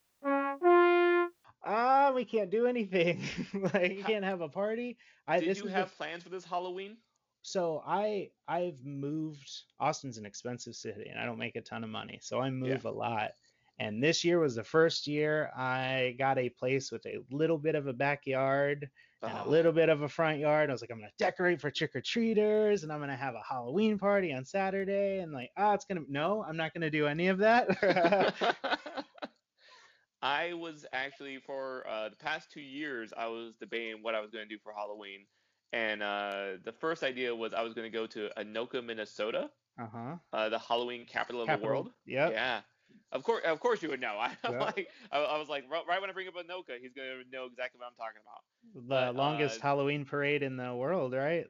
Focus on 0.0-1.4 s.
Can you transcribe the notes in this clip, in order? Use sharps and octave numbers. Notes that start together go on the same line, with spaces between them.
C#4
F4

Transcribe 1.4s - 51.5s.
Ah, we can't do anything. like you can't have a party. I, Did you have the, plans for this Halloween? So I I've moved. Austin's an expensive city, and I don't make a ton of money, so I move yeah. a lot. And this year was the first year I got a place with a little bit of a backyard and a oh. little bit of a front yard. I was like, I'm gonna decorate for trick or treaters and I'm gonna have a Halloween party on Saturday. And like, oh, it's gonna no, I'm not gonna do any of that. I was actually for uh, the past two years, I was debating what I was gonna do for Halloween. And uh, the first idea was I was gonna go to Anoka, Minnesota. Uh-huh. Uh, the Halloween capital of the world. Yep. Yeah. Of course, of course, you would know. I, yeah. like, I, I, was like, right, when I bring up Anoka, he's gonna know exactly what I'm talking about. The but, longest uh, Halloween parade in the world, right?